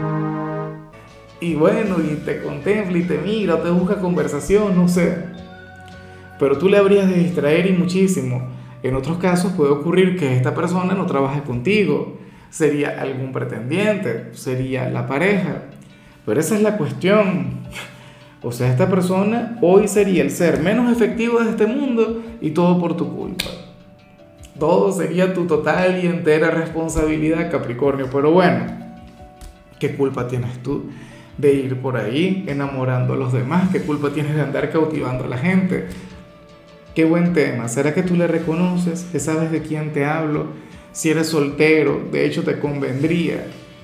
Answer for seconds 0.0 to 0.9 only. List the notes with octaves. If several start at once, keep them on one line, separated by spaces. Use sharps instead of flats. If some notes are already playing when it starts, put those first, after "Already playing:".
Already playing: D#3 G#3 D#4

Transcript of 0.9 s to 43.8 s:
Y bueno, y te contempla y te mira, te busca conversación, no sé. Pero tú le habrías de distraer y muchísimo en otros casos puede ocurrir que esta persona no trabaje contigo, sería algún pretendiente, sería la pareja. Pero esa es la cuestión. O sea, esta persona hoy sería el ser menos efectivo de este mundo y todo por tu culpa. Todo sería tu total y entera responsabilidad, Capricornio. Pero bueno, ¿qué culpa tienes tú de ir por ahí enamorando a los demás? ¿Qué culpa tienes de andar cautivando a la gente? Qué buen tema. ¿Será que tú le reconoces? ¿Que sabes de quién te hablo? Si eres soltero, de hecho te convendría.